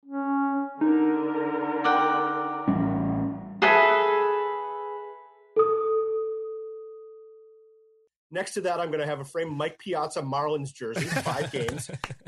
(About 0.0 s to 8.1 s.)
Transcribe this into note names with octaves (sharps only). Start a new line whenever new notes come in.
C#4
D3 D#4 A#4
D5 F#5 G5
A1 G3 C#4
G#4 A4 B4 E5
A4 D#6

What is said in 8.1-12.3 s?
Next to that, I'm going to have a frame Mike Piazza Marlins jersey, five games.